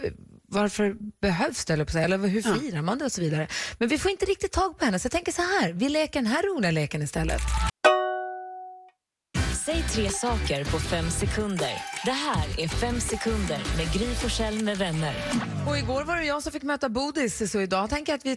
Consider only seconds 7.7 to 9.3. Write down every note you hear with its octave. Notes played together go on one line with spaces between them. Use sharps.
F#4 D#5 F#5